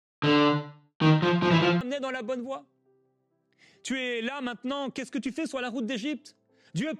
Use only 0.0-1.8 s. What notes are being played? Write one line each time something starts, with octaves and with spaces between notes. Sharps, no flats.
D3
D#3
F3
F3
E3
F3